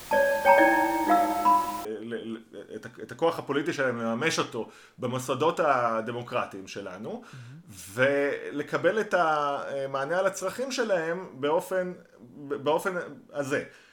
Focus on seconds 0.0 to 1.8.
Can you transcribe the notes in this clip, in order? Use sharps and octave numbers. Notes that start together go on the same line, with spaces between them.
C#5 D5 A5
C#5 G5 A5 A#5
D#4 E4 D5 G5
D#4 F4 F5 E6
B5